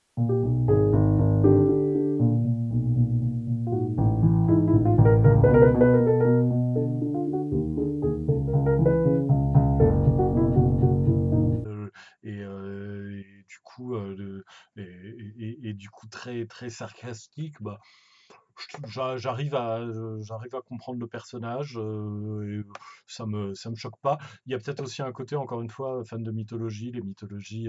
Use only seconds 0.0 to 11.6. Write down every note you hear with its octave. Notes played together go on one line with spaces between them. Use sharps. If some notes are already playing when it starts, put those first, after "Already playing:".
A#2
G4
B1
G#1 G#4
G#1
G#1
D3 G4
D3
D3
A#2
A#2
B1
A#2
A#2
A#2
F4
G#2 F#4
A1
E3
G#2 E4
E4
A1
F4
A1
A#4
C#2 A#4
B4
B2 A#4
B4
B2
B4
A#4
B2
A4
B2 A#4
B2
D3 A4
D3
F4
D3
F#4
D#2 G4
D3 G#4
D#2 G#4
C#2 A4
A#4
C#2
A#4
E3
B4
C#3
C#2
C#2
F#1 A4
F#1
F#4
B2
E4
F#1 F#4
F#1 F#4
F#1 E4
A#1 D#4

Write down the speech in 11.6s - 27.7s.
et, du coup, et, et- du coup très très sarcastique, bah j'arrive à, j'arrive à comprendre le personnage, euh, et ça me, ça me choque pas. Il y a peut-être aussi un côté, encore une fois, fan de mythologie, les mythologies